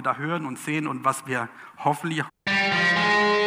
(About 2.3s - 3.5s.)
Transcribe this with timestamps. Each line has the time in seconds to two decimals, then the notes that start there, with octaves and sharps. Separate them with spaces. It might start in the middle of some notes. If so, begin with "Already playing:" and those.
2.47 G3
2.72 F3
2.97 G#3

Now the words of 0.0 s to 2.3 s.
da hören und sehen und was wir hoffentlich